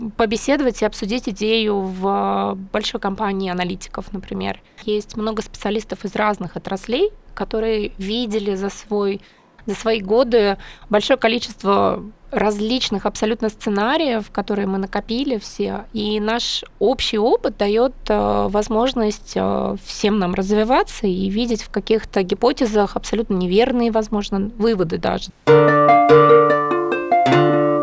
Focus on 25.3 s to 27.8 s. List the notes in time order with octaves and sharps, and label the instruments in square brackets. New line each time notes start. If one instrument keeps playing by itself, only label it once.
[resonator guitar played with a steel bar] D3 [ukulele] A#4
[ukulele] D5
F5
[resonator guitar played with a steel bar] D3 [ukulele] A#4
[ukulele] A#4
D5
F4
C5
F5
[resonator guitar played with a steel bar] C3
[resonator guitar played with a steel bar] D3 [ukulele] F4
[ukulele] F4